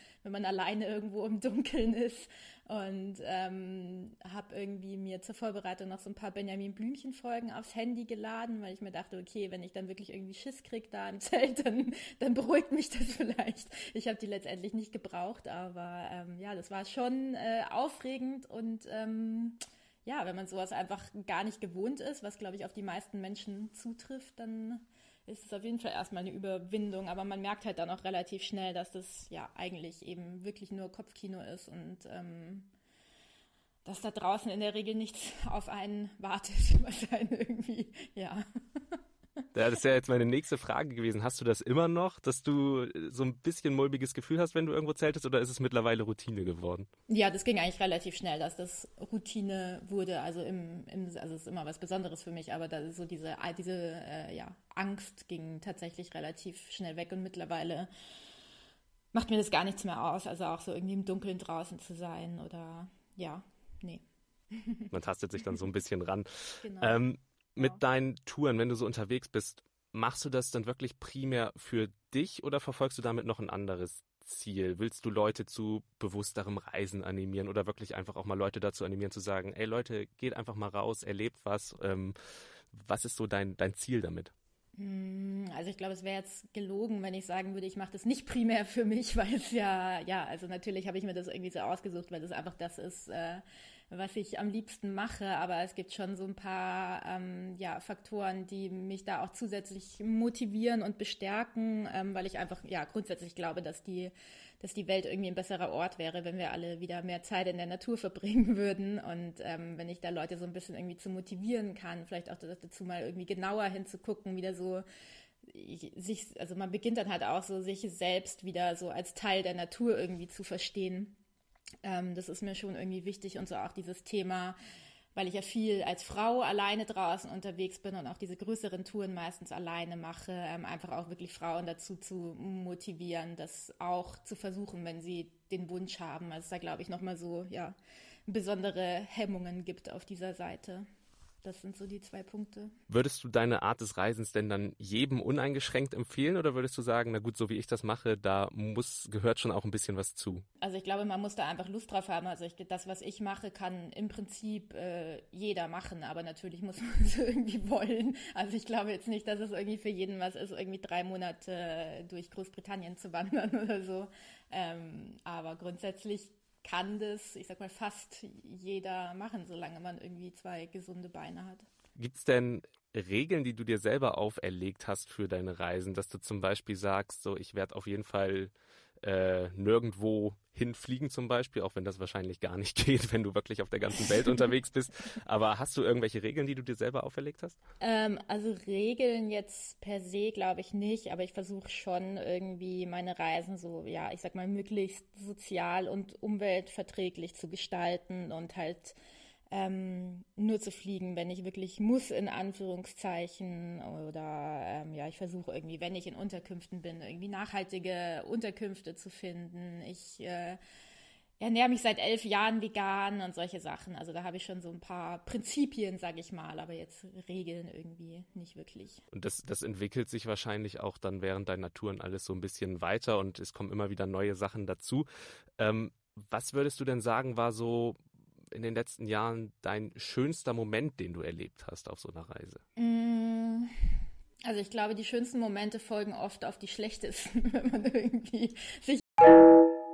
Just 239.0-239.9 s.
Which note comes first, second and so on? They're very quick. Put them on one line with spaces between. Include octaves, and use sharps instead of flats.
G#5 B4 D#5 E4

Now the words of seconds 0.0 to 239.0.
wenn man alleine irgendwo im Dunkeln ist. Und ähm, habe irgendwie mir zur Vorbereitung noch so ein paar Benjamin Blümchen Folgen aufs Handy geladen, weil ich mir dachte, okay, wenn ich dann wirklich irgendwie Schiss krieg da im Zelt, dann dann beruhigt mich das vielleicht. Ich habe die letztendlich nicht gebraucht, aber ähm, ja, das war schon äh, aufregend und ähm, ja, wenn man sowas einfach gar nicht gewohnt ist, was glaube ich auf die meisten Menschen zutrifft, dann ist es auf jeden Fall erstmal eine Überwindung. Aber man merkt halt dann auch relativ schnell, dass das ja eigentlich eben wirklich nur Kopfkino ist und ähm, dass da draußen in der Regel nichts auf einen wartet, was einen irgendwie, ja. Ja, das wäre jetzt meine nächste Frage gewesen. Hast du das immer noch, dass du so ein bisschen mulmiges Gefühl hast, wenn du irgendwo zeltest, oder ist es mittlerweile Routine geworden? Ja, das ging eigentlich relativ schnell, dass das Routine wurde. Also im, im also es ist immer was Besonderes für mich, aber da so diese diese äh, ja Angst ging tatsächlich relativ schnell weg und mittlerweile macht mir das gar nichts mehr aus. Also auch so irgendwie im Dunkeln draußen zu sein oder ja, nee. Man tastet sich dann so ein bisschen ran. Genau. Ähm, mit deinen Touren, wenn du so unterwegs bist, machst du das dann wirklich primär für dich oder verfolgst du damit noch ein anderes Ziel? Willst du Leute zu bewussterem Reisen animieren oder wirklich einfach auch mal Leute dazu animieren zu sagen, ey Leute, geht einfach mal raus, erlebt was. Ähm, was ist so dein, dein Ziel damit? Hm, also ich glaube, es wäre jetzt gelogen, wenn ich sagen würde, ich mache das nicht primär für mich, weil es ja, ja, also natürlich habe ich mir das irgendwie so ausgesucht, weil das einfach das ist, äh, was ich am liebsten mache. Aber es gibt schon so ein paar ähm, ja, Faktoren, die mich da auch zusätzlich motivieren und bestärken, ähm, weil ich einfach ja grundsätzlich glaube, dass die, dass die Welt irgendwie ein besserer Ort wäre, wenn wir alle wieder mehr Zeit in der Natur verbringen würden. Und ähm, wenn ich da Leute so ein bisschen irgendwie zu motivieren kann, vielleicht auch dazu mal irgendwie genauer hinzugucken, wieder so sich, also man beginnt dann halt auch so, sich selbst wieder so als Teil der Natur irgendwie zu verstehen. Ähm, das ist mir schon irgendwie wichtig und so auch dieses Thema, weil ich ja viel als Frau alleine draußen unterwegs bin und auch diese größeren Touren meistens alleine mache, ähm, einfach auch wirklich Frauen dazu zu motivieren, das auch zu versuchen, wenn sie den Wunsch haben. Also es da glaube ich nochmal so, ja, besondere Hemmungen gibt auf dieser Seite. Das sind so die zwei Punkte. Würdest du deine Art des Reisens denn dann jedem uneingeschränkt empfehlen oder würdest du sagen, na gut, so wie ich das mache, da muss, gehört schon auch ein bisschen was zu? Also ich glaube, man muss da einfach Lust drauf haben. Also ich, das, was ich mache, kann im Prinzip äh, jeder machen, aber natürlich muss man es irgendwie wollen. Also ich glaube jetzt nicht, dass es irgendwie für jeden was ist, irgendwie drei Monate durch Großbritannien zu wandern oder so. Ähm, aber grundsätzlich kann das, ich sag mal, fast jeder machen, solange man irgendwie zwei gesunde Beine hat. Gibt's denn Regeln, die du dir selber auferlegt hast für deine Reisen, dass du zum Beispiel sagst, so ich werde auf jeden Fall äh, nirgendwo hinfliegen zum Beispiel, auch wenn das wahrscheinlich gar nicht geht, wenn du wirklich auf der ganzen Welt unterwegs bist. Aber hast du irgendwelche Regeln, die du dir selber auferlegt hast? Ähm, also Regeln jetzt per se glaube ich nicht, aber ich versuche schon irgendwie meine Reisen so, ja, ich sag mal, möglichst sozial und umweltverträglich zu gestalten und halt ähm, nur zu fliegen, wenn ich wirklich muss, in Anführungszeichen. Oder ähm, ja, ich versuche irgendwie, wenn ich in Unterkünften bin, irgendwie nachhaltige Unterkünfte zu finden. Ich äh, ernähre mich seit elf Jahren vegan und solche Sachen. Also da habe ich schon so ein paar Prinzipien, sage ich mal, aber jetzt Regeln irgendwie nicht wirklich. Und das, das entwickelt sich wahrscheinlich auch dann während deiner Touren alles so ein bisschen weiter und es kommen immer wieder neue Sachen dazu. Ähm, was würdest du denn sagen, war so in den letzten Jahren dein schönster Moment, den du erlebt hast auf so einer Reise? Mm, also ich glaube, die schönsten Momente folgen oft auf die schlechtesten, wenn man irgendwie sich